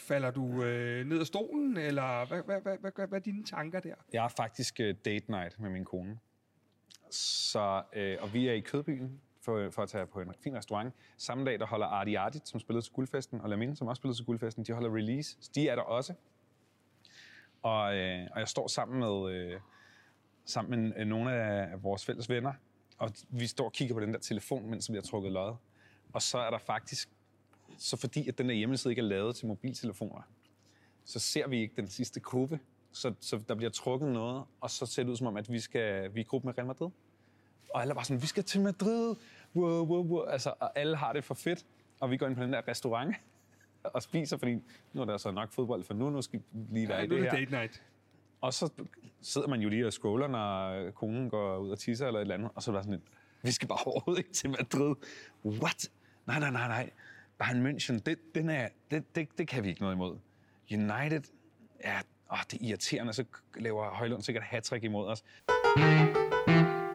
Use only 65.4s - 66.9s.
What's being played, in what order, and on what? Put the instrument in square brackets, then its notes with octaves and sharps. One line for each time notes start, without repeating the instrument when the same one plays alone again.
[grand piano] A4 B4
G#4 A#4
[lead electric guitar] D3
[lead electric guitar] D#3 [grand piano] G4 A4
[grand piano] F#4 G#4
G4 A4
A4 B4
[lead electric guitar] E3 [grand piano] F4 G4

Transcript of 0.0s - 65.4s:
Falder du øh, ned af stolen, eller hvad, hvad, hvad, hvad, hvad, hvad er dine tanker der? Jeg har faktisk uh, date night med min kone. Så, øh, og vi er i Kødbyen for, for at tage på en fin restaurant. Samme dag, der holder Arti Artit, som spillede til guldfesten, og Lamin, som også spillede til guldfesten, de holder release. De er der også. Og, øh, og jeg står sammen med, øh, sammen med øh, nogle af vores fælles venner, og vi står og kigger på den der telefon, mens vi har trukket lod. Og så er der faktisk, så fordi at den der hjemmeside ikke er lavet til mobiltelefoner, så ser vi ikke den sidste gruppe. Så, så der bliver trukket noget, og så ser det ud som om, at vi, skal, vi er i gruppe med Real Madrid. Og alle bare sådan, vi skal til Madrid. Wow, wow, wow. Altså, og alle har det for fedt. Og vi går ind på den der restaurant og spiser, fordi nu er der så nok fodbold, for nu, nu skal vi lige være Ja, i det her. date night. Og så sidder man jo lige og scroller, når konen går ud og tisser eller et eller andet, og så er der sådan lidt, vi skal bare overhovedet ikke til Madrid. What? Nej, nej, nej, nej. Bayern München, det, den er, det, det, det kan vi ikke noget imod. United, ja, åh, det er irriterende, så laver Højlund sikkert hat imod os.